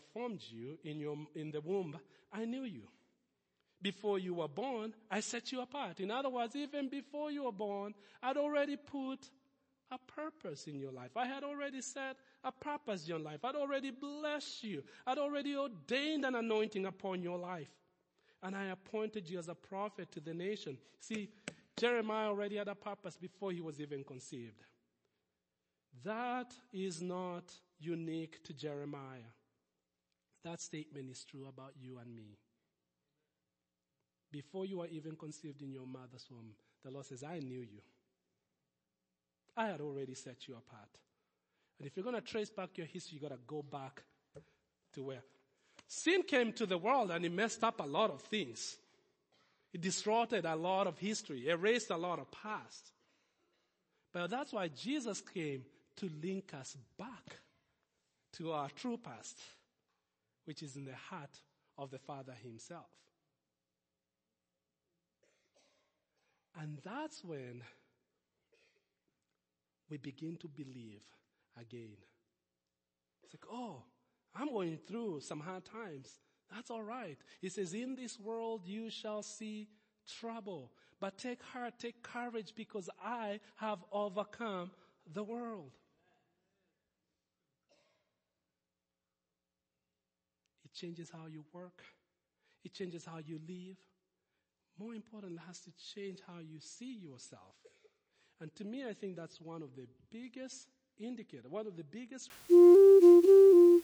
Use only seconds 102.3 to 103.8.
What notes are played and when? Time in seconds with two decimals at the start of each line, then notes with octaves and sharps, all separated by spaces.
102.50 F4
102.75 G4
103.01 F4
103.23 F4
103.26 G4
103.53 F4